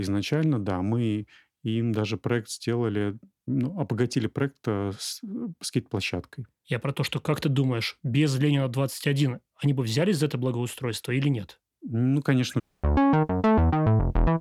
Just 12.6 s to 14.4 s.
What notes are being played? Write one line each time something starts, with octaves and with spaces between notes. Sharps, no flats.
D2
C#4
D#3
F#2
A3
E2
D#3
A2
F1
E1
E3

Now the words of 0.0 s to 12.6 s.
изначально, да, мы им даже проект сделали ну, обогатили проект э, с скейт-площадкой. Я про то, что как ты думаешь, без Ленина 21 они бы взялись за это благоустройство или нет? Ну, конечно,